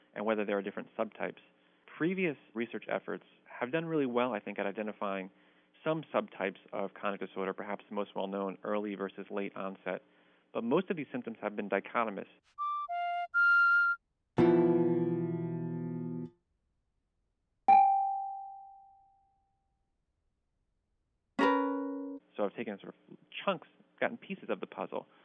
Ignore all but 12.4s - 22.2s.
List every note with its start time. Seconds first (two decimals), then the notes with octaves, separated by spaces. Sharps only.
12.59 D6
12.89 F5
13.34 F6
14.38 B2 E3 F3 E4
17.68 G5 G#5
21.39 C#4 A#4 B4